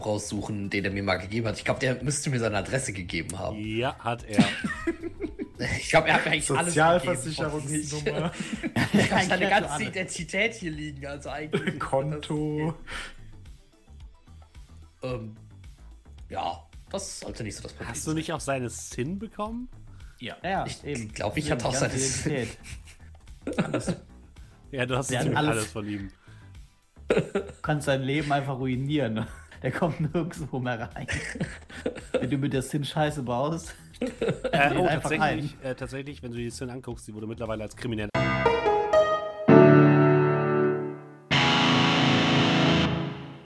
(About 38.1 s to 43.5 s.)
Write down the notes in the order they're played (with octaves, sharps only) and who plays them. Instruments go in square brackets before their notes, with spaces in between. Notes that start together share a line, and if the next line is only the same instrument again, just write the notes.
[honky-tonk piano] C2
A#4
G#4
D#5
[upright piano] A2 D3 F#3 A3 D4
[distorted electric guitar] E2 C#3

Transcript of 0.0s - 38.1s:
raussuchen, den er mir mal gegeben hat. Ich glaube, der müsste mir seine Adresse gegeben haben. Ja, hat er. Ich glaube, er hat eigentlich alles Sozialversicherungsnummer. Ich habe seine ganze Identität hier liegen. Also eigentlich. Konto. Ähm, ja, das sollte nicht so das Problem Hast du nicht auch seine Sin bekommen? Ja. Ja, Ich eben. glaub, ich hatte auch seine- Identität. Ja, du hast alles. alles. von ihm. Du kannst sein Leben einfach ruinieren. Der kommt nirgendwo mehr rein. Wenn du mit der Sin Scheiße baust. Äh, oh, einfach tatsächlich, äh, tatsächlich, wenn du die Sin anguckst, die wurde mittlerweile als kriminell